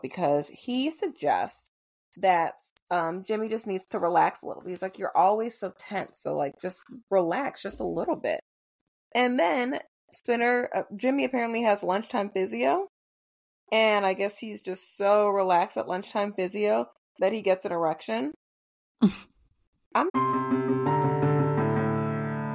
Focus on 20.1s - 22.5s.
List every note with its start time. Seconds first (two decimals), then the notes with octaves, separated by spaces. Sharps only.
20.14 C3 C6
20.33 C3
20.51 C3
20.68 C3
20.86 D3 A#5
21.04 D3
21.22 D3
21.39 D3
21.57 A2
21.76 A2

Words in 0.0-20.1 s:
because he suggests that um, Jimmy just needs to relax a little. He's like, "You're always so tense, so like just relax just a little bit." And then Spinner, uh, Jimmy apparently has lunchtime physio, and I guess he's just so relaxed at lunchtime physio that he gets an erection. I'm